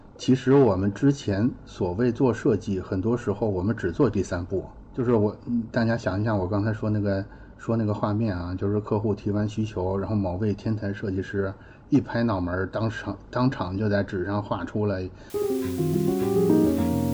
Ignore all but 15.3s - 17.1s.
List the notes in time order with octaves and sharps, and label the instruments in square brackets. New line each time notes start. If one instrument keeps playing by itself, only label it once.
[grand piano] G#4
G4
[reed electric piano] C4 [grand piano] F#4
[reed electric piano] F#2
[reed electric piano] D#3 [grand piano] F4
[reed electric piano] G3 [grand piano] F4
[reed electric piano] C#4 [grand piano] F#4
[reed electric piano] A2 [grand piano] G4
[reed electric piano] F3 [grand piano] G#4
[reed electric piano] A#3 [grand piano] D#4
[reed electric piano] F2 [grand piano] C#4
[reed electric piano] F2 [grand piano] A#3
[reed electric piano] C3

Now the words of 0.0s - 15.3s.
其实我们之前所谓做设计，很多时候我们只做第三步，就是我大家想一想，我刚才说那个说那个画面啊，就是客户提完需求，然后某位天才设计师一拍脑门，当场当场就在纸上画出了